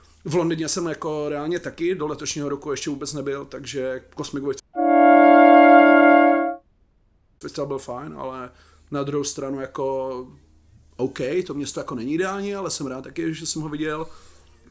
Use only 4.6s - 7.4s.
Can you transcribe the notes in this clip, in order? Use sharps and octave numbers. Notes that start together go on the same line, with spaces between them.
D4 E4 C#5 F5